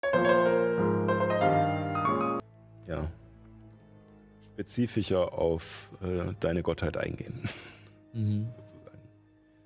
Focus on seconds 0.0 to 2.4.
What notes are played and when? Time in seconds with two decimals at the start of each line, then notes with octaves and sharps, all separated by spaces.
0.03 C#5
0.13 A#2 F3 A#3 C5
0.25 C#5
0.29 C5
0.46 A#4
0.78 G#2 F3 G#3
1.08 C5
1.20 C5
1.30 D#5
1.41 G2 D#3 G3 F5
1.95 D#6
2.04 A#2 G#3 C#4 C#6
2.21 D#6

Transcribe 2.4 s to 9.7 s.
ja, spezifischer auf äh, deine Gottheit eingehen. Sozusagen.